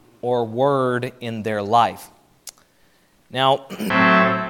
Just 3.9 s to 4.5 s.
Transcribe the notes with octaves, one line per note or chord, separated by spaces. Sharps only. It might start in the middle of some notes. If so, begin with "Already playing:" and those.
Already playing: A2 F#3 A3 C4 E5